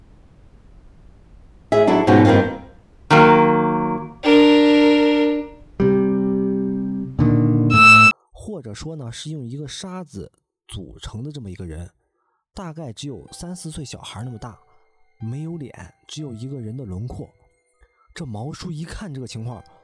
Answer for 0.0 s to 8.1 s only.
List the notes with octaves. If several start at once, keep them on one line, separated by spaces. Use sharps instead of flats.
A2 G#4 E5
F#3 D4 E4 A4
G#2 B2 F3 G3 C#4 F#4
G2 D#3 A#3 C4 F4
D#3 F#3 A#3
D4 A#4
C3 G3
A#2 D3 D#3
A2 E6